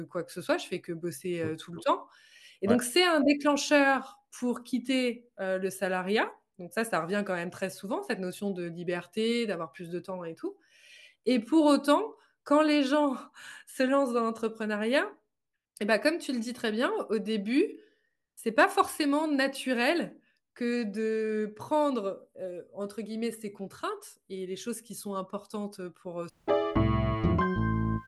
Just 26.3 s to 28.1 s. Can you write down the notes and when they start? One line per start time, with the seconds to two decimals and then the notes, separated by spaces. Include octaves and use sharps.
26.47 E4 G#4 D5
26.76 C2 A2
27.24 E2 G#2 F3
27.38 F#3 C6 G6
27.56 A1 A2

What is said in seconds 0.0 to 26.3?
quoi que ce soit. Je fais que bosser tout le temps. Et Ouais, donc, c'est un déclencheur pour quitter le salariat. Donc ça, ça revient quand même très souvent, cette notion de liberté, d'avoir plus de temps et tout. Et pour autant, quand les gens se lancent dans l'entrepreneuriat, et ben comme tu le dis très bien, au début, c'est pas forcément naturel que de prendre euh, entre guillemets ses contraintes et les choses qui sont importantes pour